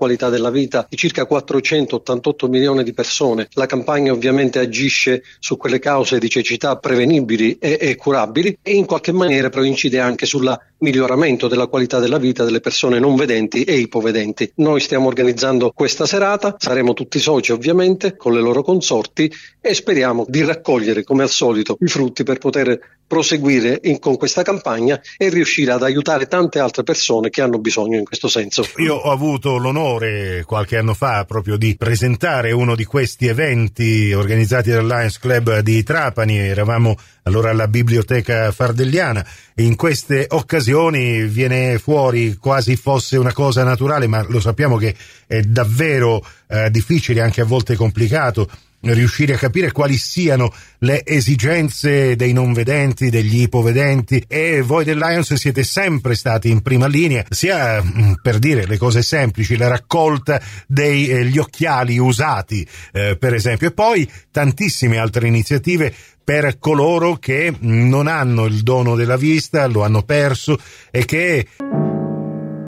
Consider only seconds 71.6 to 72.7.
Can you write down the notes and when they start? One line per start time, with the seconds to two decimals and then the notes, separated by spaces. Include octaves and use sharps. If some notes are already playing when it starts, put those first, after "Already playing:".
Already playing: C#4 C#5
71.71 G#2 D#3 F#3 A3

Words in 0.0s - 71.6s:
qualità della vita di circa 488 milioni di persone. La campagna ovviamente agisce su quelle cause di cecità prevenibili e, e curabili e in qualche maniera però incide anche sulla miglioramento della qualità della vita delle persone non vedenti e ipovedenti. Noi stiamo organizzando questa serata, saremo tutti soci ovviamente con le loro consorti e speriamo di raccogliere come al solito i frutti per poter proseguire in, con questa campagna e riuscire ad aiutare tante altre persone che hanno bisogno in questo senso. Io ho avuto l'onore qualche anno fa proprio di presentare uno di questi eventi organizzati dal Lions Club di Trapani, eravamo allora alla biblioteca fardelliana. E in queste occasioni viene fuori quasi fosse una cosa naturale, ma lo sappiamo che è davvero eh, difficile, anche a volte complicato riuscire a capire quali siano le esigenze dei non vedenti, degli ipovedenti. E voi del Lions siete sempre stati in prima linea, sia mm, per dire le cose semplici, la raccolta degli eh, occhiali usati, eh, per esempio, e poi tantissime altre iniziative per coloro che non hanno il dono della vista, lo hanno perso e che